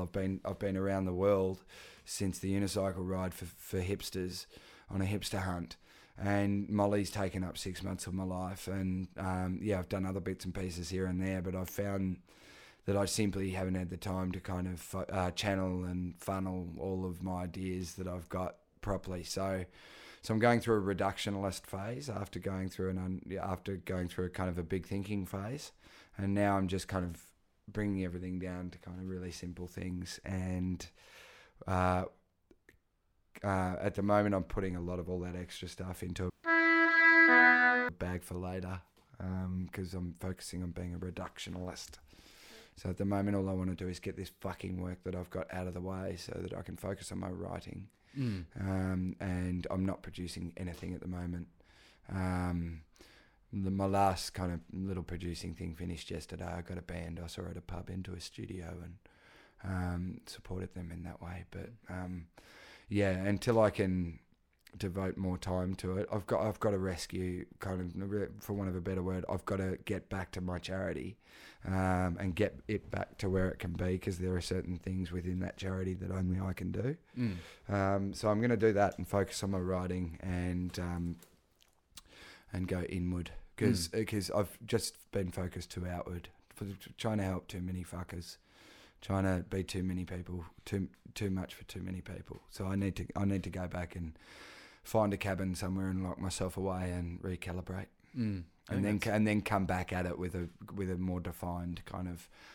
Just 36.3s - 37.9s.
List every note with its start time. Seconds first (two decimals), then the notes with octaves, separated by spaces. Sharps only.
36.47 E4
36.87 E4
37.28 B3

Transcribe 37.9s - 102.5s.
bag for later because I'm focusing on being a reductionist. So at the moment, all I want to do is get this fucking work that I've got out of the way so that I can focus on my writing. Mm. Um, and I'm not producing anything at the moment. Um, the, my last kind of little producing thing finished yesterday. I got a band. I saw at a pub into a studio and um, supported them in that way. But um, yeah, until I can devote more time to it, I've got I've got to rescue kind of for want of a better word. I've got to get back to my charity um, and get it back to where it can be because there are certain things within that charity that only I can do. Mm. Um, so I'm going to do that and focus on my writing and um, and go inward because because I've just been focused too outward, for trying to help too many fuckers trying to be too many people, too too much for too many people. So I need to I need to go back and find a cabin somewhere and lock myself away and recalibrate, Mm. And then and then come back at it with a with a more defined kind of